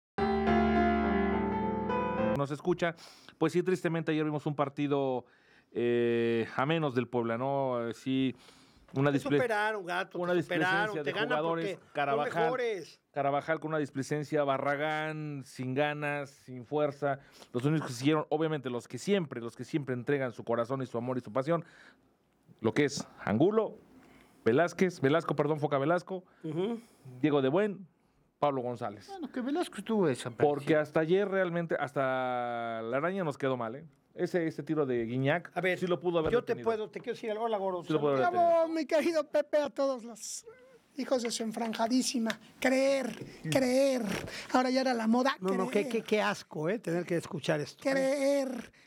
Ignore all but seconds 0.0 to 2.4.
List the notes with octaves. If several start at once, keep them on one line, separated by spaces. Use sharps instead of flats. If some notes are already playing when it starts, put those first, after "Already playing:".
D2 G4
D2 F4
D3 F4
G3 G4
A2 A4
A4
F3
F3 B4
A2 C5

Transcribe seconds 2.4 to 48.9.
nos escucha. Pues sí, tristemente ayer vimos un partido eh, a menos del Puebla, ¿no? Eh, Sí, una Te disple- superaron, gato. una displicencia de jugadores. Carabajal. Carabajal con una displicencia, Barragán sin ganas, sin fuerza. Los únicos que siguieron, obviamente, los que siempre, los que siempre entregan su corazón y su amor y su pasión, lo que es Angulo, Velázquez, Velasco, perdón, Foca Velasco, Diego de Buen, Pablo González. Bueno, que Velasco estuvo desaparecido. Porque hasta ayer realmente, hasta la araña nos quedó mal, ¿eh? Ese, ese tiro de Guiñac, A ver, sí lo pudo haber yo te puedo, te quiero decir algo, hola, Gordo. Sí lo pudo haber Bravo, mi querido Pepe, a todos los hijos de su enfranjadísima. Creer, creer. Ahora ya era la moda. No, no, qué, qué, qué asco, ¿eh? Tener que escuchar esto. Creer.